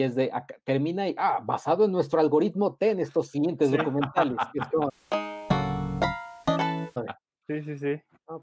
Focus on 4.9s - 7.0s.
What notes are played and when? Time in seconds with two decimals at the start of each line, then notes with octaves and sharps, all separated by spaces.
5.12 G#3 D#4
5.50 D1 C#3 F#3 A#3 F#4 A4
6.02 F5 A#5 B5
6.47 E3 C#4 D4 D#5
6.59 A4 B4 A5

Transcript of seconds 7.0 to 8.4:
sí, sí, sí. No,